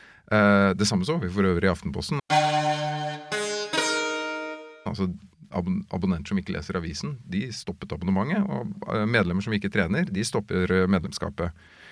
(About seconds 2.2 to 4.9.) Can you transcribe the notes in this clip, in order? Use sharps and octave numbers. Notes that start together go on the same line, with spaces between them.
D3
G#3
D#4 A#4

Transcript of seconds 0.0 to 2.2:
Uh, det samme så vi for øvrig i Aftenposten.